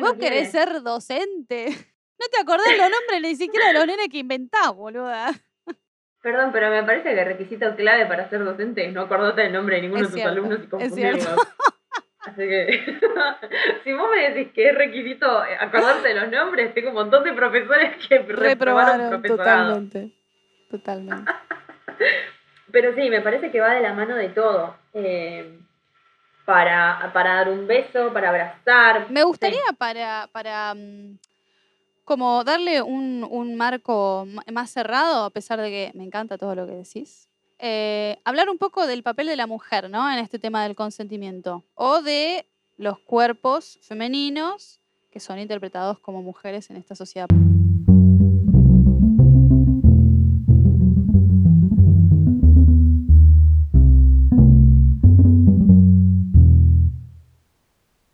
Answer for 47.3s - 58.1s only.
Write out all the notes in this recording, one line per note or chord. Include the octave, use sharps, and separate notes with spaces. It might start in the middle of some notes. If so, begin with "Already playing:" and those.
Already playing: F#2 E3
F#2 F#3
G3
G3
C2 C3 F#3
G3
F#3
G3
A3
C2 C3 B3
C4
C4
C4
E2 B2 A3
E2 B2 A3
G3
F#3
G3
A3
F#2 G3
F#3
E3
F#3
A3
F#2 G3
D#3
E3
D#3
B3
D#2 B3
C4
B3
D#2
C2 C3
B3
C2 C3 A3
F#2 B3
C4
B3
G3
G3
F#2 F#3
E2 B2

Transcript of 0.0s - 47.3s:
¿Y vos querés ser docente? No te acordás los nombres ni siquiera de los nenes que inventás, boluda. Perdón, pero me parece que el requisito clave para ser docente es no acordarte el nombre de ninguno de tus alumnos y confundirlos. Así que, si vos me decís que es requisito acordarte de los nombres, tengo un montón de profesores que reprobaron Totalmente, totalmente. Pero sí, me parece que va de la mano de todo. Eh, para, para dar un beso, para abrazar. Me gustaría para, para mm, como darle un, un, marco más cerrado, a pesar de que me encanta todo lo que decís. Eh, hablar un poco del papel de la mujer, ¿no? En este tema del consentimiento. O de los cuerpos femeninos que son interpretados como mujeres en esta sociedad